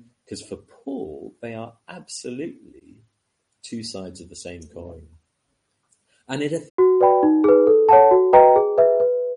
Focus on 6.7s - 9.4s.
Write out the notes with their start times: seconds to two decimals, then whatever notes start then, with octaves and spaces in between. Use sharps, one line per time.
6.78 F#4
7.01 B4 D5 G5 B5
7.23 D#4
7.44 G#4 B4
7.67 A4
7.89 C#5 F#5 A5
8.11 F#4
8.33 B4 D#5 G5 A#5
8.56 G#4
8.78 B4 E5
9.00 B4